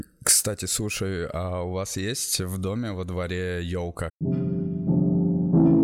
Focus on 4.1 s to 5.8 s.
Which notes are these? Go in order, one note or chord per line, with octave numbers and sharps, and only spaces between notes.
G1 F2 C3
G1 F2 C3
E2 C#3 E3 A3 C4